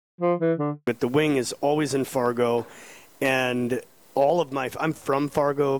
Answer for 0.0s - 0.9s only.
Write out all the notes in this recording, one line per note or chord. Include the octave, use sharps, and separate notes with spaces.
F3
E3
D3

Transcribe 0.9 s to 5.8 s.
But the wing is always in Fargo, and all of my I'm from Fargo.